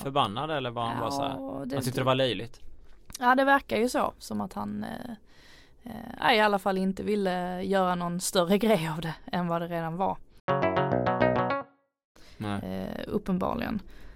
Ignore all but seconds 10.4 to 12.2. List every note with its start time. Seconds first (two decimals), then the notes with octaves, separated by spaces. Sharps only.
10.48 C#3 F#3
10.62 F#2 E4
10.77 C#3 F#3
10.92 B1
11.06 B2 F#3
11.21 B1 D#4
11.36 B2 F#3
11.50 C#4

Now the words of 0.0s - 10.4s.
förbannad eller var han bara så här? det, Han tyckte det var löjligt? Ja det verkar ju så som att han eh, eh, i alla fall inte ville göra någon större grej av det än vad det redan var.